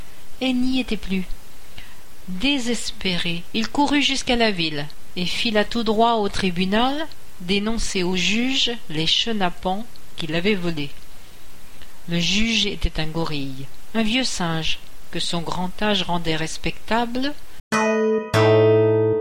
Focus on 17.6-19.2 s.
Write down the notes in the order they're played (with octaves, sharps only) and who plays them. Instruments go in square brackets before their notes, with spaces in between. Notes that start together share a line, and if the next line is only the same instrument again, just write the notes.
[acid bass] A3 [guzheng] B4 D#5
[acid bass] A2 [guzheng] A3 D#4 G5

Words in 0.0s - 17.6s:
Et n'y était plus. Désespéré, il courut jusqu'à la ville et fila tout droit au tribunal dénoncer au juge les chenapans qui l'avaient volé. Le juge était un gorille, un vieux singe, que son grand âge rendait respectable,